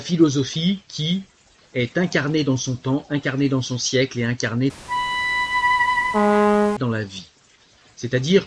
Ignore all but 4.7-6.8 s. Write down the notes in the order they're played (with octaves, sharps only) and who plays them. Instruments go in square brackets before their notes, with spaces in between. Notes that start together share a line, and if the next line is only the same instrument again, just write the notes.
[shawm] B5
[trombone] G#3